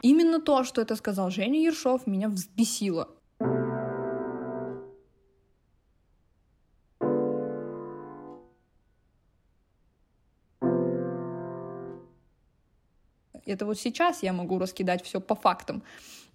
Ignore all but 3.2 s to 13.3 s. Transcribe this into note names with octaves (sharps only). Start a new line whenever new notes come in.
C2 B2 A3
D3 G#3 B3 F4
C3 F3 B3 F4